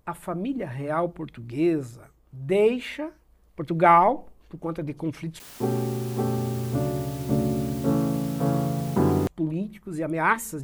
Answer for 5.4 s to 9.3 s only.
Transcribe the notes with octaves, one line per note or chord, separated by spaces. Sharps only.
B2 A3 C#4 G4
B2 A3 C#4 G4
D2 C#3 F#3 A3 D4
D2 C#3 F#3 A3 D4
C#3 E3 A3 C#4
C#3 E3 A3 C#4
F#2 D3 G3 B3 E4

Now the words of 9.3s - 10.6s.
políticos e ameaças